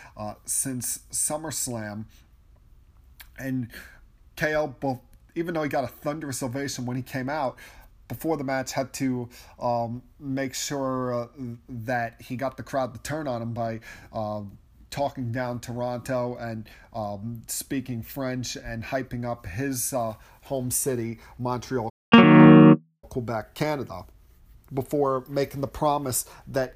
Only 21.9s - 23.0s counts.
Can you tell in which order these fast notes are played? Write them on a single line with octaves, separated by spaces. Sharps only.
A#3 F#3 D#3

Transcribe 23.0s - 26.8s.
Quebec, Canada, before making the promise that.